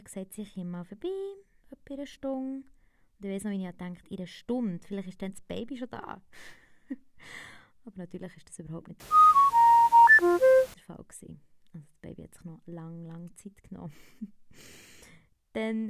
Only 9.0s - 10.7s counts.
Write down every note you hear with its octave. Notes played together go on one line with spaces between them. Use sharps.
D#6
C#6
A#5
A#5
A6
F4
C5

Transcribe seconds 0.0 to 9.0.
hat gesagt, sie komme mal vorbei, etwa eine Stunde. Und ich weiss noch, wie ich gedacht in einer Stunde, vielleicht ist dann das Baby schon da. Aber natürlich war das überhaupt nicht